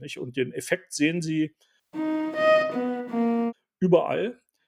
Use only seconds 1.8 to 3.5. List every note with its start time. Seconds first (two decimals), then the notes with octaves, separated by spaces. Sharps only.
1.95 D#4
2.37 D#5
2.73 B3
3.10 A#3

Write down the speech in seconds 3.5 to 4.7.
überall.